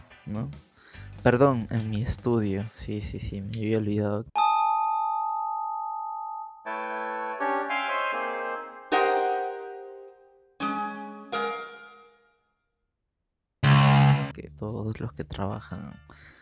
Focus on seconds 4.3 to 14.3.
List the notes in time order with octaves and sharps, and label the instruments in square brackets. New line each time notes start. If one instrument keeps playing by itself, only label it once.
[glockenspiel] G#5 A5 D#6
[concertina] A3 E4 B4 C#5 G5 A5
C#4 D4 G4 C#5
E5 F5 G5 G#5 C6 F6
C5 C#5 D#5 E5 C6
A#3 C4 D#4 G#4 C5
[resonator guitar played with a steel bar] G4 A#4 C5 D#5 F#5 G5
G#3 C#4
G#3 A#4 F5
[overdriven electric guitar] C#2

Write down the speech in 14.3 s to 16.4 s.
que todos los que trabajan